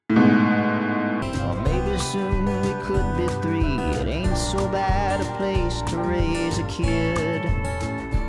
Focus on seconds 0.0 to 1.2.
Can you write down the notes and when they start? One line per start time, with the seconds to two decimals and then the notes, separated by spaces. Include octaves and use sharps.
0.10 A2
0.16 G#2 B2